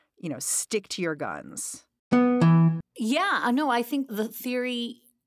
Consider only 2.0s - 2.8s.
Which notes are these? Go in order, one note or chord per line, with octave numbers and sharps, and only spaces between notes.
B3
E3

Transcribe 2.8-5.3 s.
Yeah, no, I think the theory